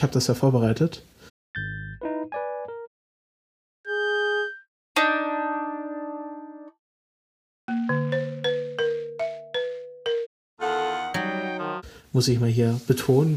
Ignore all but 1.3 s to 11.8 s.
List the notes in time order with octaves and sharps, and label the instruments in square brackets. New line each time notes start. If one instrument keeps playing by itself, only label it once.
[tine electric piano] G#1 G6 A6
D#4 E4 B4
B4 D5 G#5
A#4
[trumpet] G#4 [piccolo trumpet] G6
[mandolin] D4 D#4
[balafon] A#3
D3
C5
B4
A#4
E5
B4
A#4
[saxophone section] E2 D#3 F#5 [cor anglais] F4 [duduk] A4
[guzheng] F#3 [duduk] G3 [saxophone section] D#4 [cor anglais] G5
[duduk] D#3 [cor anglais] F3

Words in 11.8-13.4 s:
Muss ich mal hier betonen,